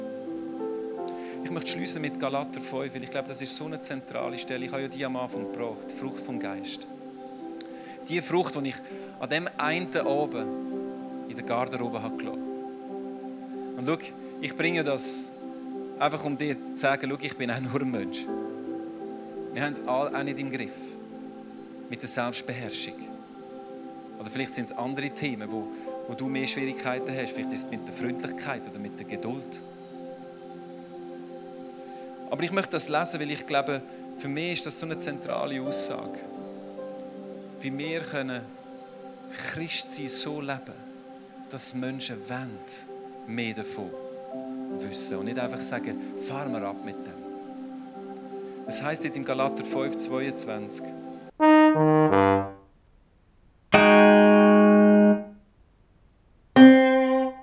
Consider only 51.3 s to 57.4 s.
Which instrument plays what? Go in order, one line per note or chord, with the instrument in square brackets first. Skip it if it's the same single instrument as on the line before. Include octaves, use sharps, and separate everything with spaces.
[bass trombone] D#4
D#3
G2
[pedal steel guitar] G#3 D#4 F#4 G5 D#6
[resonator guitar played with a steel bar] C4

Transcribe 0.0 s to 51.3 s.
Ich möchte schließen mit Galater 5, weil ich glaube, das ist so eine zentrale Stelle. Ich habe ja die am Anfang gebraucht, die Frucht vom Geist. Die Frucht, die ich an dem einen oben in der Garderobe habe. Und schau, ich bringe das einfach, um dir zu sagen, schau, ich bin auch nur ein Mensch. Wir haben es alle auch nicht im Griff. Mit der Selbstbeherrschung. Oder vielleicht sind es andere Themen, wo, wo du mehr Schwierigkeiten hast. Vielleicht ist es mit der Freundlichkeit oder mit der Geduld. Aber ich möchte das lesen, weil ich glaube, für mich ist das so eine zentrale Aussage. Wie wir können Christsein so leben, dass Menschen wollen mehr davon wissen und nicht einfach sagen, fahren wir ab mit dem. Es heißt in Galater 5, 22,